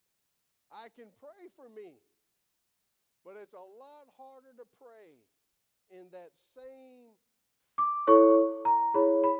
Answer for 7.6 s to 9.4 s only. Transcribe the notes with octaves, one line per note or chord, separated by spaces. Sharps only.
D6
E4 A4 C#5 C#6
A#5
E4 G#4 C#5 B5
B5